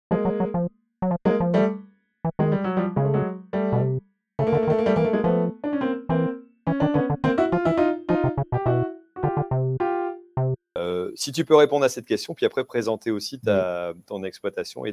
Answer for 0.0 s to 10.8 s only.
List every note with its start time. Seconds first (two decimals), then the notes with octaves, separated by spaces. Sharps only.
0.11 F3 G#3 A#3
0.25 F#3
0.40 F#3
0.54 F3
1.02 F#3
1.11 F3
1.25 F#3 G#3 A#3
1.40 F3
1.54 G3 A3
2.25 E3
2.39 D#3 G#3
2.52 G3
2.64 F#3
2.77 F3 G3
2.96 C#3 G#3
3.05 A3
3.14 F#3 G#3
3.53 G3 A3
3.73 B2
3.81 C3
4.39 C#3 A3
4.47 A#3
4.52 D3 A3
4.62 A#3
4.68 D#3
4.70 A3
4.78 A#3
4.86 G3 A3
4.96 E3 A#3
5.05 A3
5.13 G#3 A#3
5.24 F3 A3 B3
5.64 D4
5.73 C#4
5.81 A#3 C4
6.09 E3 A#3 C4
6.67 E3 C#4
6.80 D#3 D4
6.94 D3 B3 C#4
7.10 D3
7.24 D#3 A#3 C4
7.38 E4 F#4
7.52 F3 F4
7.65 E3 E4
7.77 D#4 F4
8.09 F3 D#4 F4
8.24 C3
8.37 C#3
8.52 B2 G4
8.66 B2 E4 F#4
9.16 F#4
9.23 D3 F4 G4
9.37 D3
9.51 C3
9.80 F4 G4
10.37 C3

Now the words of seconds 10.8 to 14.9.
si tu peux répondre à cette question, puis après présenter aussi ta, ton exploitation et